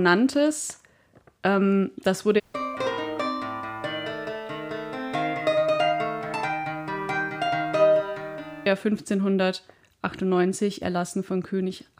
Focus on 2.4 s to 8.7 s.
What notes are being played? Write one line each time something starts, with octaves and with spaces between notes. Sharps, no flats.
C4 D5
A2 C5
A#4
D#4
C4 D5
A2
A2
D#3 D5
A3
A3
D#3
A3
C4
D#3 F5
D#3
D#5
D#3
D#5
D#3 F5
A3
D#3
A5
D#3 G5
D#3
G3
D#3 G5
D#3
F5
D#3
G3 D#5
G3
D#3
D4